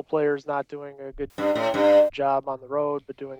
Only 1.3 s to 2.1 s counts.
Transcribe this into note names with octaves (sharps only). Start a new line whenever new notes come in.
G2
A2
G2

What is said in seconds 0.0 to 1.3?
players not doing a good